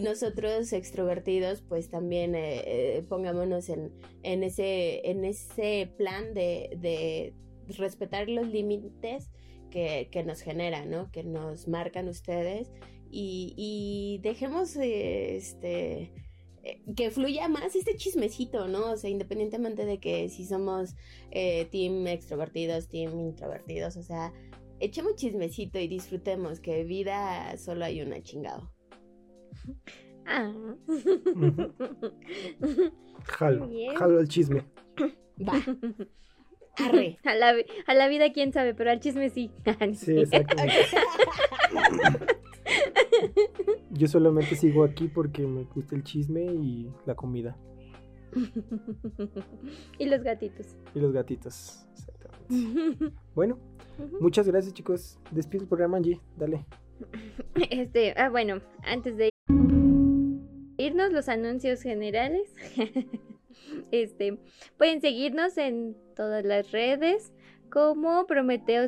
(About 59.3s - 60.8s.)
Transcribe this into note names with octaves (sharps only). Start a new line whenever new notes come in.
E2 C#4
B3
E1 C#4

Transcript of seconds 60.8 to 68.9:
irnos, los anuncios generales. este, pueden seguirnos en todas las redes como Prometeo